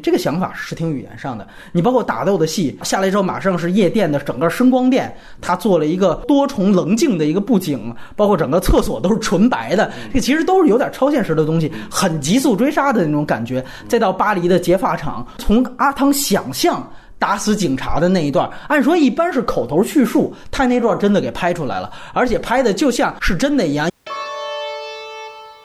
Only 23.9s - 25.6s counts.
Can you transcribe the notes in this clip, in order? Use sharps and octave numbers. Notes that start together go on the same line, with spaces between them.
A4 B4 D5 D#5 C#6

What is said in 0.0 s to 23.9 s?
这个想法是视听语言上的。你包括打斗的戏下来之后，马上是夜店的整个声光电，它做了一个多重棱镜的一个布景，包括整个厕所都是纯白的。这其实都是有点超现实的东西，很急速追杀的那种感觉。再到巴黎的结发厂，从阿汤想象。打死警察的那一段，按说一般是口头叙述，他那段真的给拍出来了，而且拍的就像是真的一样。